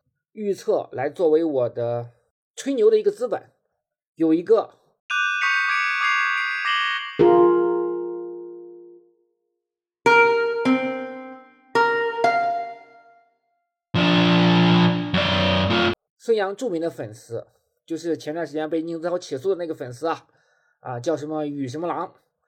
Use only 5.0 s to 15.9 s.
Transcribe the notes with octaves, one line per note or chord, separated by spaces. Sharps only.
D6 F#6 G6 D#7 F7
C#6 D#6 G6 B6 C#7 F7
D6 G#6 C#7 D7
D6 D#6 G#6 C7 F7
C7 D7
D6 A#6 C7 E7 F#7 G7
F4 G#4 A#4
A#4
C4
A#4
F5
F3 D4
F#2 D5
A3 F4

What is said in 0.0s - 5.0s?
预测来作为我的吹牛的一个资本，有一个